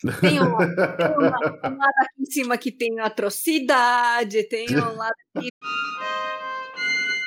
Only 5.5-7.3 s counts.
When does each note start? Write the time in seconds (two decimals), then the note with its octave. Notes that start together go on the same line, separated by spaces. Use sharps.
5.64 D#6 F6
5.98 C5 D#5
6.37 C5
6.77 F#6 C7